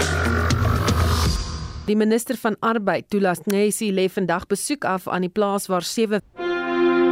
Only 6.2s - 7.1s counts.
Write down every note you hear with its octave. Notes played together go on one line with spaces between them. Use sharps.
F3 C4 F4
F4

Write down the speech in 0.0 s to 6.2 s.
Die minister van Arbeid, Tulas Nesi, lê vandag besoek af aan die plaas waar sewe